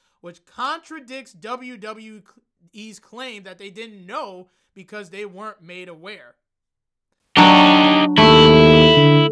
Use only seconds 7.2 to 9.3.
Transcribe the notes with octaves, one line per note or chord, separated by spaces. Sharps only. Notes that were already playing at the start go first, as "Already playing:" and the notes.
F#3 D4 D#4 G4
D#2 A3 E4
D3